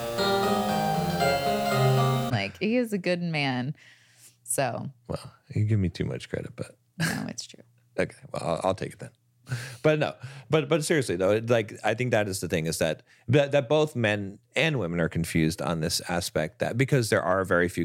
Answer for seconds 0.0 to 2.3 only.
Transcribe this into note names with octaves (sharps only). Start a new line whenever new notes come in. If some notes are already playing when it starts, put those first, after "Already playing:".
Already playing: A#2
G3 A#4
G#2 D#5
D#3 G5
F2
G5
C#3 F5
G#3
F5
C3 D#5
A#3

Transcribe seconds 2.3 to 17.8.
Like he is a good man. So well. You give me too much credit, but no, it's true. Okay, well, I'll, I'll take it then. But no, but but seriously though, like I think that is the thing is that that, that both men and women are confused on this aspect that because there are very few